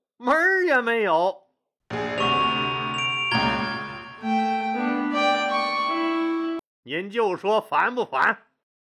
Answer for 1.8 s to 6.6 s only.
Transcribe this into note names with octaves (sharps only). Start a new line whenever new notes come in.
A#1 G#4
D2 C3 C#6 F7
D7 F7
C#2 A#2 A#5 G#6 G7
A3 G5
B3 D4
D5 G5
C#6
E4